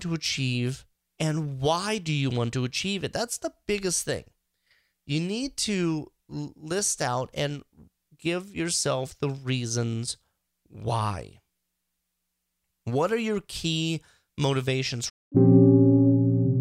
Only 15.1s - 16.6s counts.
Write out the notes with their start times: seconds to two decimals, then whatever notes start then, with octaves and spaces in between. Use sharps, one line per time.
15.34 A#2 F3 C4 C#4 G4
16.45 C3